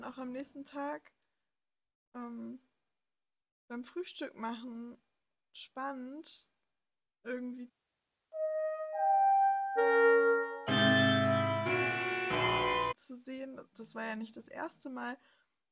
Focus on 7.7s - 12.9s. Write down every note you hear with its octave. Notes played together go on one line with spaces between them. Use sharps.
D#5
G5
C#4 A#4
G#2 C3 E5 G6 A6
E4
A#2 F#4 D7 E7
A#1 B4 C6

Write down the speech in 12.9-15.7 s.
zu sehen. Das war ja nicht das erste Mal,